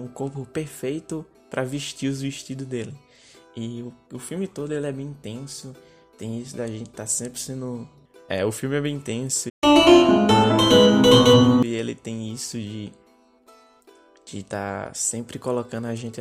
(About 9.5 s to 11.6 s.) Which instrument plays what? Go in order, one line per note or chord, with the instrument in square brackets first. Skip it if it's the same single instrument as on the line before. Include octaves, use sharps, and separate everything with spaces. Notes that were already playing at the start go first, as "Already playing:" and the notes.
[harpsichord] D4
E4
[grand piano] C4 [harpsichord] F4
[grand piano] G#3
[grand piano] A2 [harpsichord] A4
[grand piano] E4
[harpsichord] C5
[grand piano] G#3 [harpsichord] B4
[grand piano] C3
[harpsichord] B4
[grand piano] B2 [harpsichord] C5
[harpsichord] B4
[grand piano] B2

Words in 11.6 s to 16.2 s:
e ele tem isso de de tá sempre colocando a gente